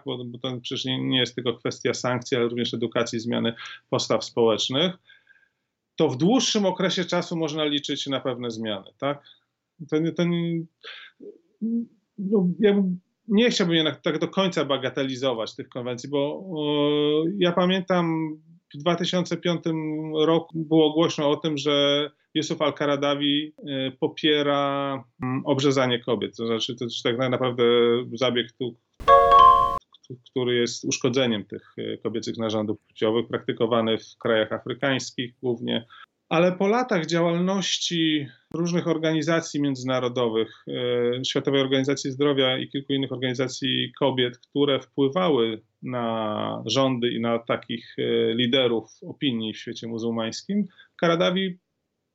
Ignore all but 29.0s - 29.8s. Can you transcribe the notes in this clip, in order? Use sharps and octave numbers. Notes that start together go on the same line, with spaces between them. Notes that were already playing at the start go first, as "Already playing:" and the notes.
A#4 C#5 F5 C#6
C#6
C6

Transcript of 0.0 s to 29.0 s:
Bo, bo to przecież nie, nie jest tylko kwestia sankcji, ale również edukacji, zmiany postaw społecznych, to w dłuższym okresie czasu można liczyć na pewne zmiany, tak? To, to, nie- no, ja nie chciałbym jednak tak do końca bagatelizować tych konwencji, bo e, ja pamiętam w 2005 roku było głośno o tym, że Yusuf al-Karadawi e, popiera mm, obrzezanie kobiet. To znaczy, to jest tak naprawdę zabieg,